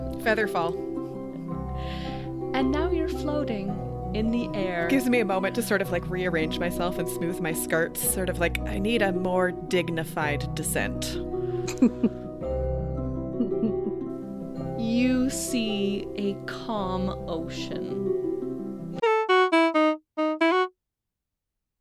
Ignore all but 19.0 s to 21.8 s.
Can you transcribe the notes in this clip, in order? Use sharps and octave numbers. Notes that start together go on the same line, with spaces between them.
A#4
A4
F#4
E4
D#4
D#4
E4
F#4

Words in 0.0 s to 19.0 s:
feather fall and now you're floating in the air. Gives me a moment to sort of like rearrange myself and smooth my skirts, sort of like I need a more dignified descent. you see a calm ocean